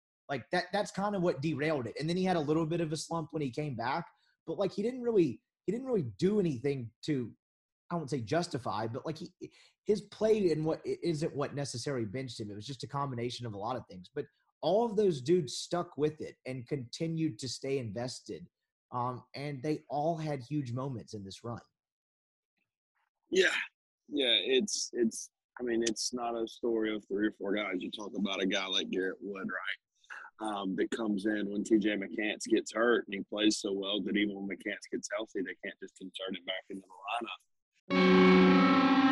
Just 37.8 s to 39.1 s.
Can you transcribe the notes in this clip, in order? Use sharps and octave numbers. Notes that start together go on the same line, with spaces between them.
F#3 C4 C#4 C#5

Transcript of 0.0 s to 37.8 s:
Like that that's kind of what derailed it. And then he had a little bit of a slump when he came back, but like he didn't really he didn't really do anything to I won't say justify, but like he his play and what isn't what necessarily benched him. It was just a combination of a lot of things. But all of those dudes stuck with it and continued to stay invested. Um, and they all had huge moments in this run. Yeah, yeah. It's it's. I mean, it's not a story of three or four guys. You talk about a guy like Garrett Wood, right? Um, that comes in when TJ McCants gets hurt and he plays so well that even when McCants gets healthy, they can't just insert it back into the lineup.